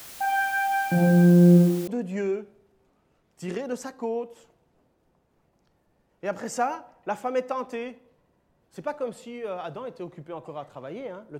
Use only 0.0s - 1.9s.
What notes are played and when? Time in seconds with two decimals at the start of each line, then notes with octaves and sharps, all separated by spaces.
0.20 G5
0.92 F3